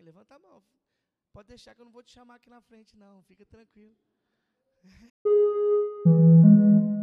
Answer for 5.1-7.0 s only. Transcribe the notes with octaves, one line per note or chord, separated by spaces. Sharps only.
G#4
E3
G#3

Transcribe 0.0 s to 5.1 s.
levanta a mão. Pode deixar que eu não vou te chamar aqui na frente, não, fica tranquilo.